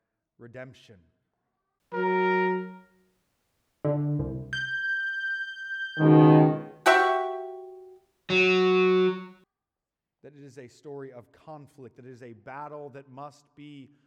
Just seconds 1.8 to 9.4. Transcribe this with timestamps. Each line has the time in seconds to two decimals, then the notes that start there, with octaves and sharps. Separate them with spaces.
1.93 F#3 A#4
3.85 D3
4.19 C2
4.53 G6
5.98 C#2 B2 D#3
6.86 F#4 G4 E5 C#6
8.30 F#3